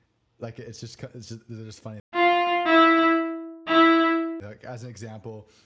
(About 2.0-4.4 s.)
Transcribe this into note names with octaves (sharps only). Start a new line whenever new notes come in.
F4
E4
E4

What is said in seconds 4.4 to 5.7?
Like as an example,